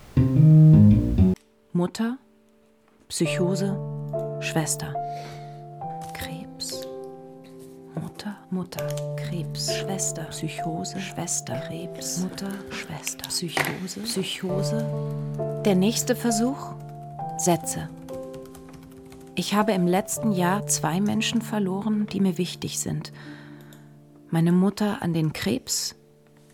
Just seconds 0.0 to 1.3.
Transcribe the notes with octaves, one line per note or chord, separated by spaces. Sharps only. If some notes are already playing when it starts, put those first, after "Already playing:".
C3
D#3
G#2
A#1
F#2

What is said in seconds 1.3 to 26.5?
Mutter, Psychose, Schwester. Krebs, Mutter, Mutter, Krebs, Schwester, Psychose, Schwester, Krebs, Mutter, Schwester, Psychose, Psychose. Der nächste Versuch? Sätze. Ich habe im letzten Jahr zwei Menschen verloren, die mir wichtig sind. Meine Mutter an den Krebs,